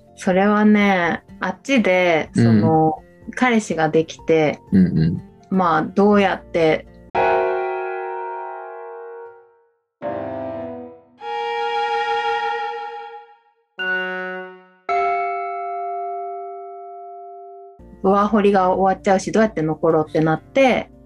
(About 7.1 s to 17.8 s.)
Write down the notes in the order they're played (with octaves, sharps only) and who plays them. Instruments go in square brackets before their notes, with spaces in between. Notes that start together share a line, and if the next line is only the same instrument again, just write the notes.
[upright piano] F#4 A#4 C5 E5 G5 G#5
[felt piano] E2 G#2 C3 [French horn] C4 [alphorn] E4 [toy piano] D5 F5 C6
[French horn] B3
[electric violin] A#4 G#5
[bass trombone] F#3 [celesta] F#6 F7
[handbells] G4 F5 E6 C#7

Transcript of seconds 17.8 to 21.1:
ワーホリが終わっちゃうし、どうやって残ろうってなって、